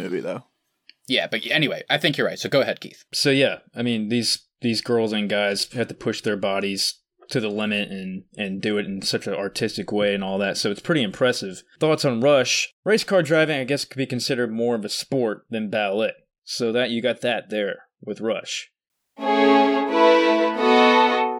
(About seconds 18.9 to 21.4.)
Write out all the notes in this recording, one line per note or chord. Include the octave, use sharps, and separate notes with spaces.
A3 C#4 G#4 C#5
A3 E4 B4
B3 F#4 A4 D#5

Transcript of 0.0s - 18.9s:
movie, though. Yeah, but anyway, I think you're right. So go ahead, Keith. So yeah, I mean these these girls and guys have to push their bodies to the limit and and do it in such an artistic way and all that. So it's pretty impressive. Thoughts on Rush? Race car driving, I guess, could be considered more of a sport than ballet. So that you got that there with Rush.